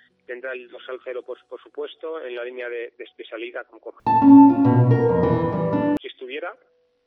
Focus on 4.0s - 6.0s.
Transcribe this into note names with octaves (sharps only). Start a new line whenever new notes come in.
A5
C#4
F4
B2
A#4
F2
E3
G3
D4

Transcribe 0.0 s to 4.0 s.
Tendrá el dorsal cero, pues, por supuesto, en la línea de, de especialidad, como, como